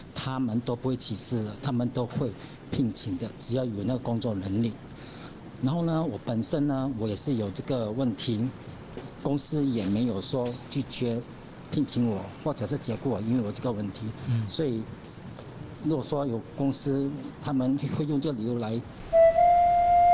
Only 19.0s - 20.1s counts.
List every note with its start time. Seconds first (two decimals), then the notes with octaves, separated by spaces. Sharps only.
19.13 E5
19.36 F5